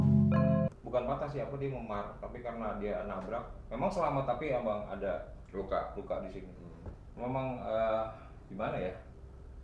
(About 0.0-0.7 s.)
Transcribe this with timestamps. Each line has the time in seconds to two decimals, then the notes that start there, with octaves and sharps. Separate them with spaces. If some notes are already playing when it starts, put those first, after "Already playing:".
Already playing: F#2 C#3 E3 G#3 C4
0.32 C3 E3 C4